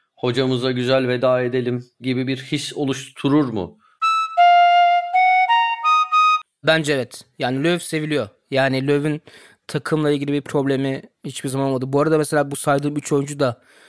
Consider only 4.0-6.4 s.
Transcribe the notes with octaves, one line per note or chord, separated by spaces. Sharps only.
E6
F5
F#5
A#5
D#6
D#6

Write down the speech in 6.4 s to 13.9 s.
Bence evet. Yani Löw seviliyor. Yani Löw'ün takımla ilgili bir problemi hiçbir zaman olmadı. Bu arada mesela bu saydığım 3 oyuncu da